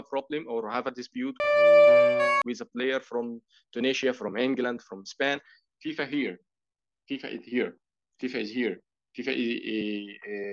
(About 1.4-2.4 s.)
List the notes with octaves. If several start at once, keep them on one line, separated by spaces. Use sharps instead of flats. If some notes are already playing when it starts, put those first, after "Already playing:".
Already playing: D5
E2
B2
C#5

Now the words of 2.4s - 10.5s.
with a player from Tunisia, from England, from Spain, FIFA here, FIFA is here, FIFA is here. FIFA is,